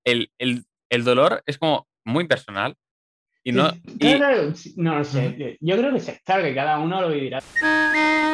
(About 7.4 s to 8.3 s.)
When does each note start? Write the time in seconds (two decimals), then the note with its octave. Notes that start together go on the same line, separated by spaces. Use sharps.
7.56 A#6
7.62 D#4 G#6
7.94 D#4 C7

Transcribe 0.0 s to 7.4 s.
el, el, el dolor es como muy personal y no, y no lo sé. Yo creo que claro que cada uno lo vivirá